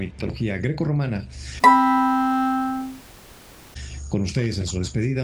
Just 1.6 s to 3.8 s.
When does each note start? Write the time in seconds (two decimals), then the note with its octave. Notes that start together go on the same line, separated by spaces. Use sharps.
1.64 C4 B5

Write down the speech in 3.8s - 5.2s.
Con ustedes en su despedida,